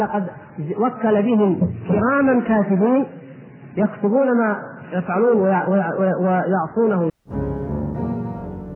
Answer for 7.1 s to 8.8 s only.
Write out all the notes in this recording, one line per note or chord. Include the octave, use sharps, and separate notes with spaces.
G1 C2 F2 C#3 G#3
G1 D2 G#2
E2 A#2 F#3 A#3
F#1 D3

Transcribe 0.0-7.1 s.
قد وكل بهم كراما كاتبين يكتبون ما يفعلون ويعصونه